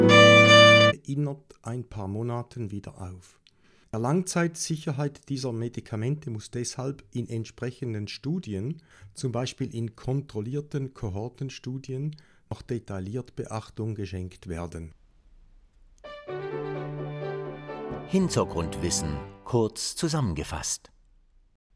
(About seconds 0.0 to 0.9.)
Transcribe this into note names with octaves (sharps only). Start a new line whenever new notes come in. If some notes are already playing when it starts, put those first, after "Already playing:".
Already playing: A2 F#3 B3 F#4 B4
D5
D5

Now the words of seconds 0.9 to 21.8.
innerhalb ein paar Monaten wieder auf. Der Langzeitsicherheit dieser Medikamente muss deshalb in entsprechenden Studien, zum Beispiel in kontrollierten Kohortenstudien, noch detailliert Beachtung geschenkt werden. Hintergrundwissen kurz zusammengefasst.